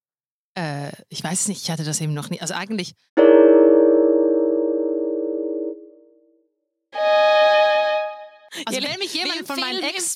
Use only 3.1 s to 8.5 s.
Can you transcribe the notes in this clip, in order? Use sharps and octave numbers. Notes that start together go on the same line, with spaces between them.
D#4 E4 G#4 A#4 C#5 D5
D#5 G#5